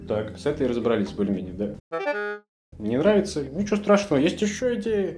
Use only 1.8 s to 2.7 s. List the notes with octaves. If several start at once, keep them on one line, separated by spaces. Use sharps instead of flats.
E3
G4
D4
G#3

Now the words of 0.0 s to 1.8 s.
Так. С этой разобрались более-менее, да?